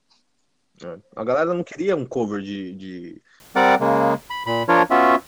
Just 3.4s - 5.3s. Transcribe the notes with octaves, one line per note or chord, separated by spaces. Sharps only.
G3 C4 A#4 D5 F#5 D6
C#3 G#3 A#3
B5
A#2 B5
F3 D4 F4 A#4 C#5
B3 C#4 F4 F#4 E5